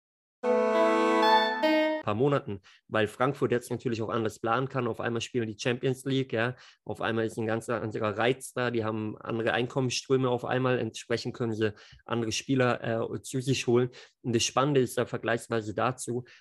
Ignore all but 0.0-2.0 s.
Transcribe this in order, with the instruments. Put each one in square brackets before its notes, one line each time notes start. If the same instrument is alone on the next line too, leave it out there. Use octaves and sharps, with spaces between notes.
[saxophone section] A3 B3
[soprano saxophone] E4
A5
D#4